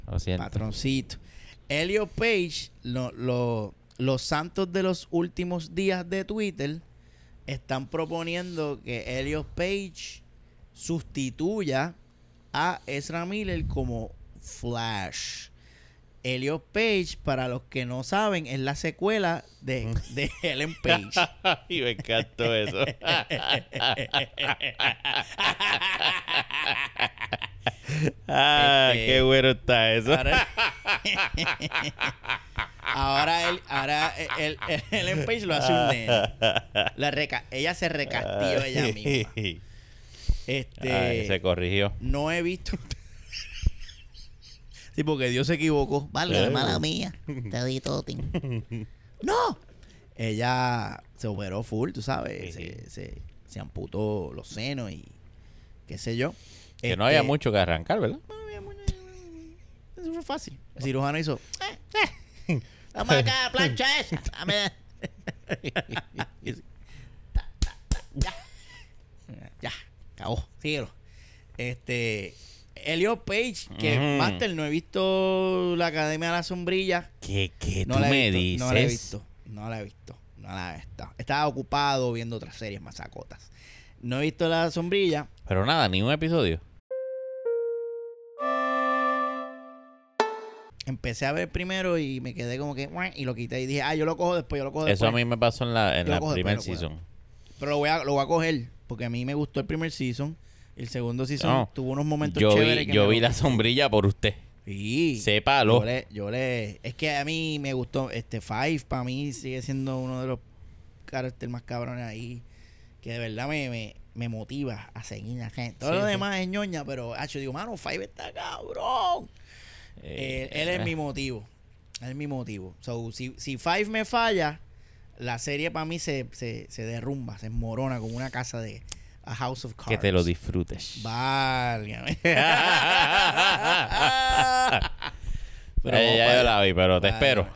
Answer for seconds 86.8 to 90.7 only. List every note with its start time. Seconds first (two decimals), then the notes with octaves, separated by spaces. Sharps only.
86.91 C5
87.45 A#4
88.40 C4 D5 E5
90.20 A4